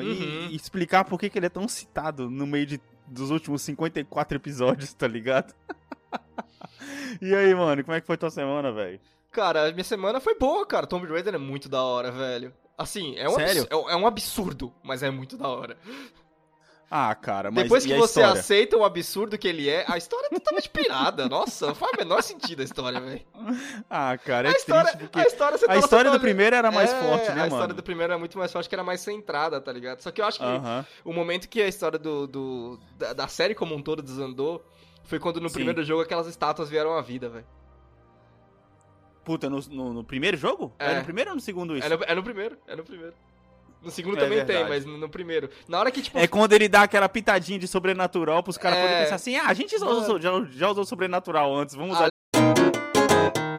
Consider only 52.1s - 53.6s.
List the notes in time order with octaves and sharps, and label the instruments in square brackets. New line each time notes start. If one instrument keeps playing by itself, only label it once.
[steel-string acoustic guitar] B2 G#3 A#3 D#4 E5 G5
D#3 F3 F#3 A3 C#4 E4
D4
G#3 C#4 G#4 C#5
F#2 D#3 D#4 E4 G#4 C5
D#3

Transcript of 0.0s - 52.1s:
E- Uhum. E, explicar por que, que ele é tão citado no meio de, dos últimos 54 episódios, tá ligado? e aí, mano, como é que foi tua semana, velho? Cara, minha semana foi boa, cara. Tomb Raider é muito da hora, velho. Assim, é um, Sério? é, é um absurdo, mas é muito da hora. Ah, cara, mas Depois que a você história? aceita o absurdo que ele é, a história é totalmente pirada. Nossa, não faz o menor sentido a história, velho. Ah, cara, é a história, triste porque a história, a história do primeiro era mais É, forte, né, A história mano? do primeiro era muito mais forte, que era mais centrada, tá ligado? Só que eu acho que Aham. o momento que a história do, do- da, da série como um todo desandou foi quando no Sim. primeiro jogo aquelas estátuas vieram à vida, velho. Puta, no, no- no primeiro jogo? É. É no primeiro ou no segundo isso? É no, é no primeiro, é no primeiro. No segundo É também tem, verdade. mas no, primeiro. Na hora que, tipo, É quando ele dá aquela pitadinha de sobrenatural pros caras É. poderem pensar assim, ah, a gente já usou, já, já usou sobrenatural antes, vamos usar